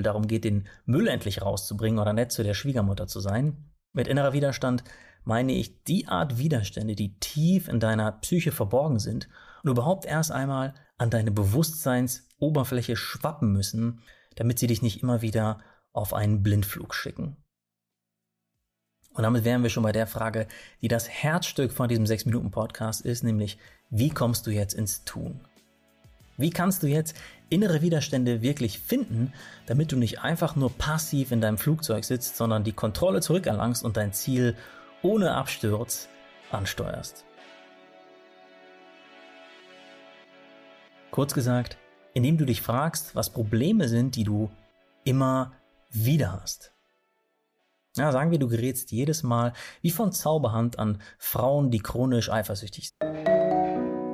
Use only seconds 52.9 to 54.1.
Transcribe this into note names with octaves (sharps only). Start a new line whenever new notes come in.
D#3 D#5
F#3 E5
E5
D#4 F#5
B3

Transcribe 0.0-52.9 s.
darum geht, den Müll endlich rauszubringen oder nett zu der Schwiegermutter zu sein. Mit innerer Widerstand meine ich die Art Widerstände, die tief in deiner Psyche verborgen sind und überhaupt erst einmal an deine Bewusstseinsoberfläche schwappen müssen, damit sie dich nicht immer wieder auf einen Blindflug schicken. Und damit wären wir schon bei der Frage, die das Herzstück von diesem 6-Minuten-Podcast ist, nämlich, wie kommst du jetzt ins Tun? Wie kannst du jetzt innere Widerstände wirklich finden, damit du nicht einfach nur passiv in deinem Flugzeug sitzt, sondern die Kontrolle zurückerlangst und dein Ziel ohne Absturz ansteuerst? Kurz gesagt, indem du dich fragst, was Probleme sind, die du immer wieder hast. Ja, sagen wir, du gerätst jedes Mal wie von Zauberhand an Frauen, die chronisch eifersüchtig